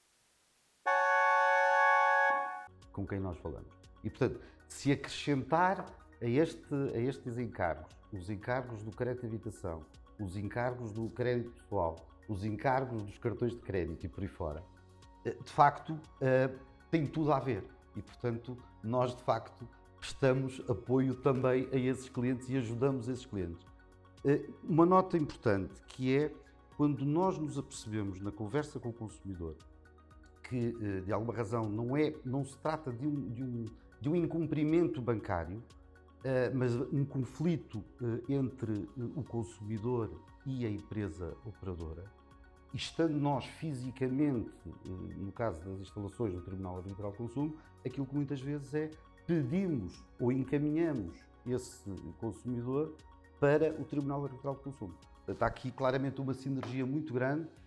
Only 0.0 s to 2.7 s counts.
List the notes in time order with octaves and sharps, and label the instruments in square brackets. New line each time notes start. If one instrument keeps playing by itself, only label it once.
[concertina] C#5 F#5 G#5 A5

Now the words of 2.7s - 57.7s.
com quem nós falamos. E, portanto, se acrescentar a, este, a estes encargos, os encargos do crédito de habitação, os encargos do crédito pessoal, os encargos dos cartões de crédito e por aí fora, eh, de facto, eh, tem tudo a ver. E, portanto, nós, de facto, prestamos apoio também a esses clientes e ajudamos esses clientes. Eh, uma nota importante que é quando nós nos apercebemos na conversa com o consumidor que, de alguma razão, não, é, não se trata de um, de um, de um incumprimento bancário, mas um conflito eh, entre eh, o consumidor e a empresa operadora, estando nós fisicamente, no caso das instalações do Tribunal Arbitral de Consumo, aquilo que muitas vezes é pedimos ou encaminhamos esse consumidor para o Tribunal Arbitral de Consumo. Está aqui claramente uma sinergia muito grande